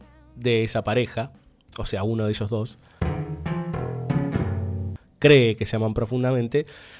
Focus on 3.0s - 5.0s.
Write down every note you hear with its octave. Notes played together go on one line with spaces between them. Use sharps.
E2 D3 D#3
E3 F3
E1
C#3 F3 B3
F#2 A2 C3 E3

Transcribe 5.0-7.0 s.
cree que se aman profundamente,